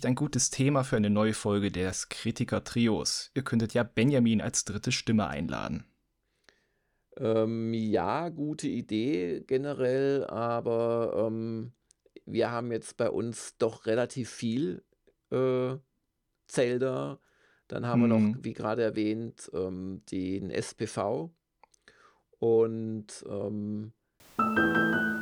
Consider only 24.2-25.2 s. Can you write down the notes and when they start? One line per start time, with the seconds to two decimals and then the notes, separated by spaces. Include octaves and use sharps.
24.38 A3 E6
24.56 E2 G6
24.75 A3 G6
24.93 A3 F#6